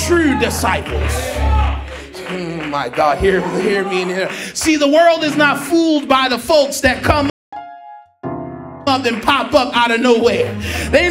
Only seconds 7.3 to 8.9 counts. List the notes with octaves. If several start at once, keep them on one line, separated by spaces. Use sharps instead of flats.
F5 G#5
G1 E2 C3 F4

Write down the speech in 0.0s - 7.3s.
true disciples my God, hear, hear me in here. See, the world is not fooled by the folks that come